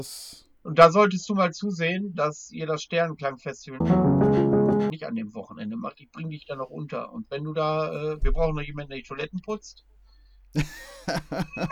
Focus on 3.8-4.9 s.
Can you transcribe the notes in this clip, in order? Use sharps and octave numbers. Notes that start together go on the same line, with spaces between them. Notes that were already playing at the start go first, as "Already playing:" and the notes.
Already playing: E2 A3
F#3
C#3
G#3
F4
G#3
G#3